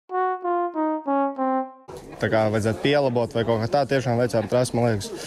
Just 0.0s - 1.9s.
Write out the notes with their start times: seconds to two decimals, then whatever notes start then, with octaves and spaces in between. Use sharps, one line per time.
0.12 F#4
0.44 F4
0.75 D#4
1.07 C#4
1.38 C4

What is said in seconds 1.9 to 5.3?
kā, vajadzētu pielabot vai kaut kā tāda. Tiešām veicām trasi, man liekas,